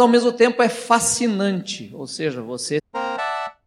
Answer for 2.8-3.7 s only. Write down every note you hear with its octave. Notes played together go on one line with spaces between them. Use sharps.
A#3 C4 A#4 C5 A#5
D5 E5 F#5 A5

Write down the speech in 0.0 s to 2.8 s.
ao mesmo tempo é fascinante, ou seja, você